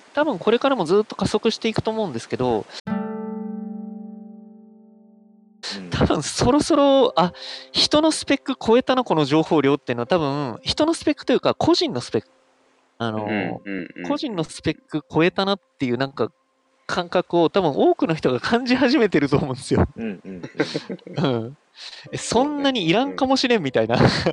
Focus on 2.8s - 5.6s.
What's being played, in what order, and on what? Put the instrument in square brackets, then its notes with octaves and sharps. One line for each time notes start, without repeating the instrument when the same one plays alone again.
[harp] G3 A3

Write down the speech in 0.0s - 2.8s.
多分これからもずっと加速していくと思うんですけど、